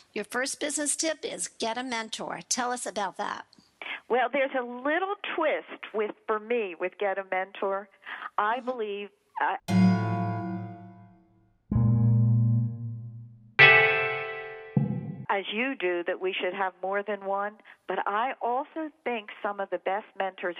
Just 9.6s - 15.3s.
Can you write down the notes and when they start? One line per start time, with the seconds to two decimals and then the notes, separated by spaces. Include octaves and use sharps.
9.68 A2 F3 F#3 E5 F5 G#5
11.72 A#2 G#3
13.59 G4 A4 C5 E5 F#5 G#5